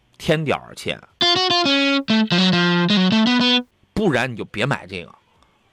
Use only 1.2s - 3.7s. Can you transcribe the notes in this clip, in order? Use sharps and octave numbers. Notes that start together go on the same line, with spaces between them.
F4
F#4
F4
C#4
A3
F3
F#3
F3
G#3
F#3
A3
B3
B3